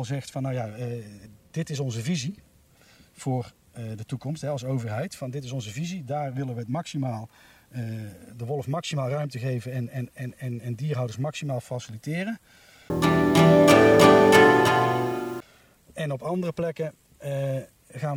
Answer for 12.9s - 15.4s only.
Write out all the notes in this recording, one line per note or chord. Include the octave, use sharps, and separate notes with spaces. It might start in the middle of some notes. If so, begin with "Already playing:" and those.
Already playing: E2 G2 B2
E3 G3 D4
E3 G3 D4
A2 G3 B3 D4 G4
A2 G3 B3 D4 G4
B2 B3 F4 A4
B2 B3 F4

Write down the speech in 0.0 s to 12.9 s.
zegt van nou ja, uh, dit is onze visie voor de toekomst hè, als overheid. Van dit is onze visie, daar willen we het maximaal, de wolf maximaal ruimte geven en, en, en, en, en dierhouders maximaal faciliteren.